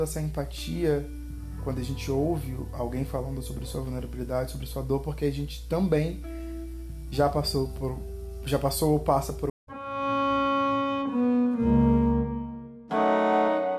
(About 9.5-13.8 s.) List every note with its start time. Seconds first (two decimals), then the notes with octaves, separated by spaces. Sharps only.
9.73 C#4
11.10 B3
11.58 C#2 A#3
12.91 F#2 A3 D#4 F#5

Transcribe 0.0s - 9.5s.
essa empatia quando a gente ouve alguém falando sobre sua vulnerabilidade, sobre sua dor, porque a gente também já passou por já passou ou passa por